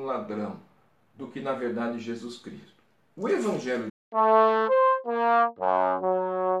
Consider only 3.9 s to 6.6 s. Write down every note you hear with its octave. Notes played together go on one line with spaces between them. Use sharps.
A3
C5
A#3
F#2
F#3